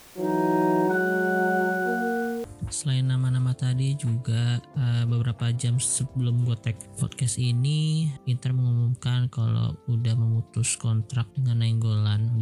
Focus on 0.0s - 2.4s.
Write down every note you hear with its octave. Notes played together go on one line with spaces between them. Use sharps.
E3 F#3 D#4
G#3 F#5
A#3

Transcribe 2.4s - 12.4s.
Selain nama-nama tadi juga uh, beberapa jam sebelum gue tag podcast ini Inter mengumumkan kalau udah memutus kontrak dengan Nainggolan.